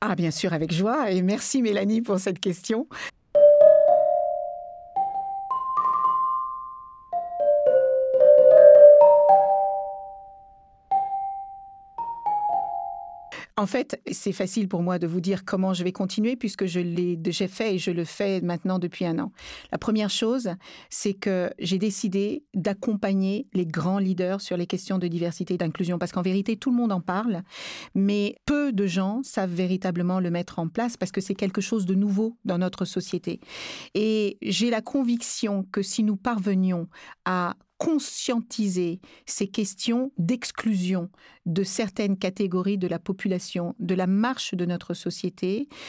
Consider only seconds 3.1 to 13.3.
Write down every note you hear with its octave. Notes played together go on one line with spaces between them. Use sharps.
D5
D#5
F5
G5
G5
C6
D6
C6
D6
C6
F5
D5
C5
C5
D5
C5
D#5
D5
D5
A#5
G5
G5
A#5
G#5
F5
G5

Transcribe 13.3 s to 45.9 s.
En fait, c'est facile pour moi de vous dire comment je vais continuer, puisque je l'ai déjà fait et je le fais maintenant depuis un an. La première chose, c'est que j'ai décidé d'accompagner les grands leaders sur les questions de diversité et d'inclusion, parce qu'en vérité, tout le monde en parle, mais peu de gens savent véritablement le mettre en place, parce que c'est quelque chose de nouveau dans notre société. Et j'ai la conviction que si nous parvenions à conscientiser ces questions d'exclusion de certaines catégories de la population, de la marche de notre société,